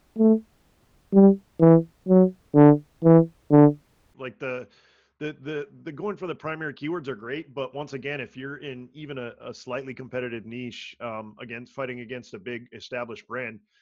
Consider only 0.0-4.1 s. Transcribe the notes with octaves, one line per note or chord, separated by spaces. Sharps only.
A3
G3
E3
F#3
D3
E3
D3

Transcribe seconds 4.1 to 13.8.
Like the the the the going for the primary keywords are great, but once again, if you're in even a, a slightly competitive niche um, against fighting against a big established brand,